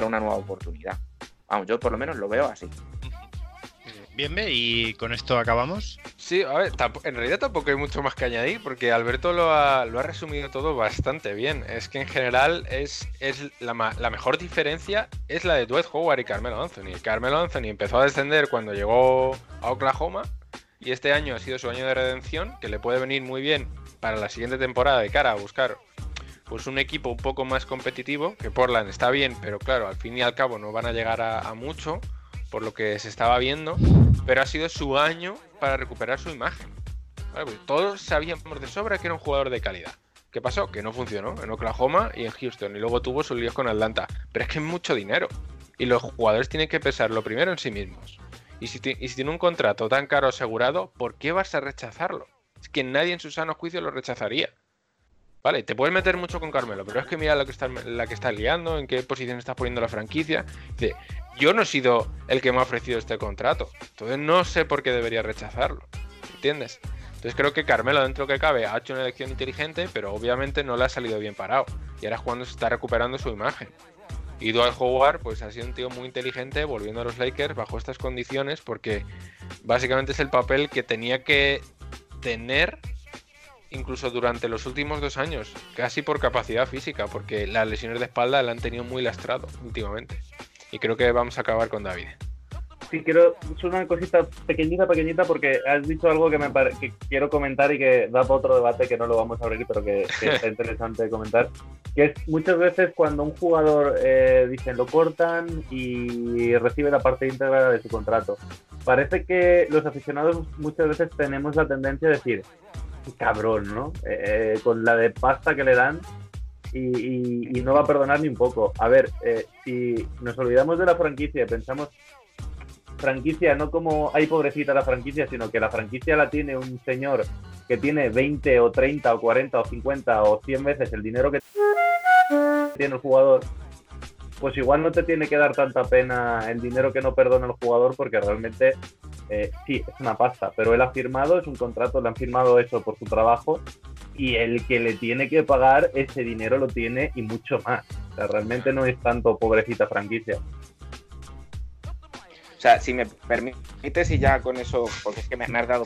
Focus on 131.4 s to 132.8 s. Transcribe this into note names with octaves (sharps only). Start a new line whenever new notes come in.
G#4
F5
F#5
D4